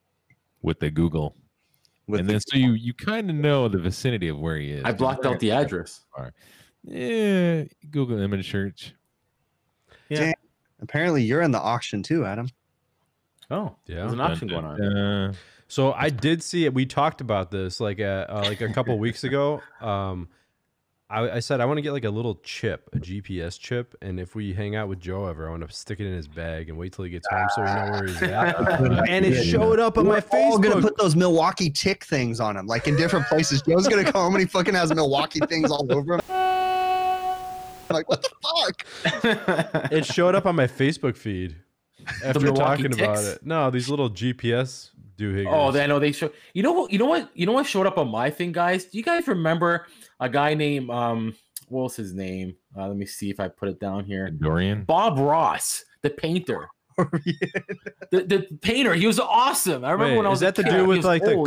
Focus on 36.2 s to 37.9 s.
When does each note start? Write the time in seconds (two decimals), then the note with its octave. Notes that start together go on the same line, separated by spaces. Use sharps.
36.32 F#4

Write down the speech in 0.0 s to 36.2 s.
with the Google, With and the- then so you you kind of know the vicinity of where he is. I blocked out the address. Yeah, Google image search. Apparently, you're in the auction too, Adam. Oh, Yeah. there's an option going on. Uh, So I did see it. We talked about this like uh, uh, like a couple weeks ago. Um, I, I said I want to get like a little chip, a GPS chip, and if we hang out with Joe ever, I want to stick it in his bag and wait till he gets home so we know where he's at. and it showed up on my We're gonna put those Milwaukee tick things on him, like in different places. Joe's gonna come home and he fucking has Milwaukee things all over him.